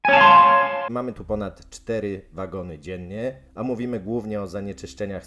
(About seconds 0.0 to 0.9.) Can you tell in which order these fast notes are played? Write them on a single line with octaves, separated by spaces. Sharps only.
G#5 C#5 A5 F5 C6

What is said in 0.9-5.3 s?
mamy tu ponad 4 wagony dziennie, a mówimy głównie o zanieczyszczeniach